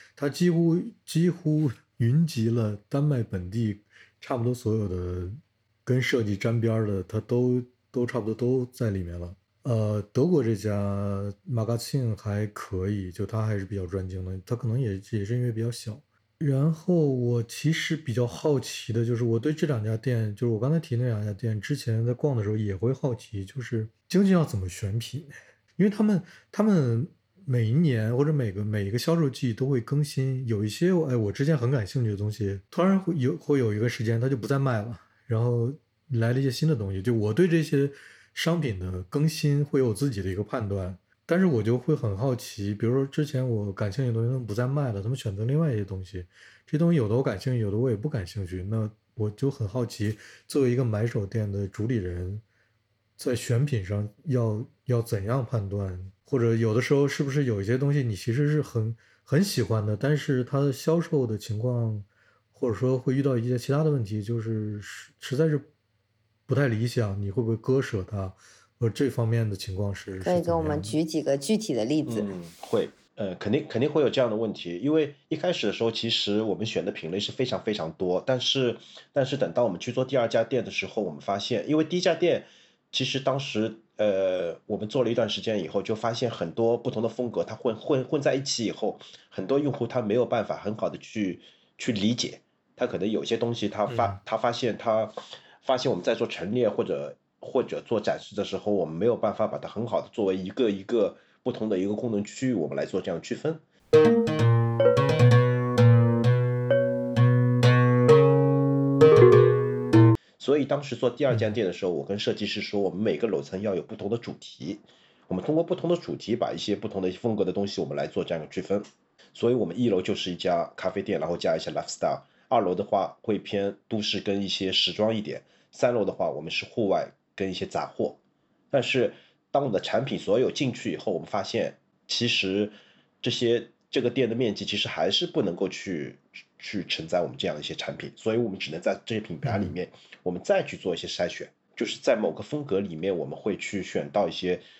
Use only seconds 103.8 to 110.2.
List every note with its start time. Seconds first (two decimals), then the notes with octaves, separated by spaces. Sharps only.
103.93 D#3 A#4
104.05 A#3
104.27 D#3
104.39 A#2
104.80 C#5
104.85 B4
104.97 C#3
105.09 D#3
105.19 B2
105.31 B2
105.78 A#2 B4
106.24 B2
106.71 C#5
107.16 B2
107.63 B2
108.08 C#3 A#4
109.01 D#3 A#4
109.12 B2 G#4
109.22 F#4
109.32 B2 G#4
109.93 A#2 E4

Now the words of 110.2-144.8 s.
所以当时做第二家店的时候，我跟设计师说，我们每个楼层要有不同的主题，我们通过不同的主题，把一些不同的风格的东西，我们来做这样的区分。所以，我们一楼就是一家咖啡店，然后加一些 lifestyle。二楼的话会偏都市跟一些时装一点。三楼的话，我们是户外跟一些杂货。但是，当我们的产品所有进去以后，我们发现其实这些这个店的面积其实还是不能够去去承载我们这样的一些产品，所以我们只能在这些品牌里面，我们再去做一些筛选，就是在某个风格里面，我们会去选到一些